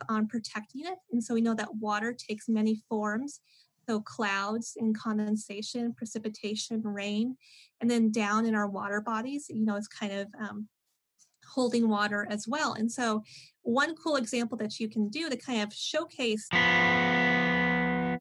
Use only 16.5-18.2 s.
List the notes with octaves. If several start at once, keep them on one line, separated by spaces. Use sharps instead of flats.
F3 B3